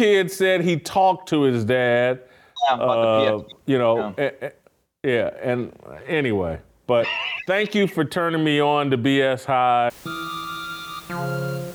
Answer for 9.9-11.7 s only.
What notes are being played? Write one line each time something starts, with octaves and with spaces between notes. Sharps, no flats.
E3 D6 D#6 F6
C#3 F3 F6